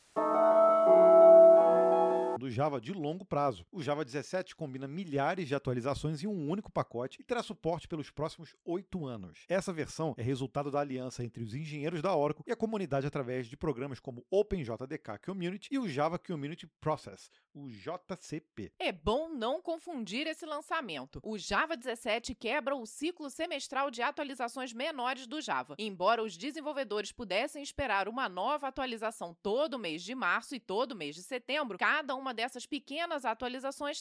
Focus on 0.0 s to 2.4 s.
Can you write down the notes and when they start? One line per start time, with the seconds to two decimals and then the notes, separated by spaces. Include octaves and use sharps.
0.16 A3 D#4 A5
0.34 F#5
0.51 E5
0.69 F#5
0.86 F#3 A3 E4 G#4
1.21 F#5
1.56 F#3 B3 E4 G#5
1.74 A5
1.92 G#5
2.10 A5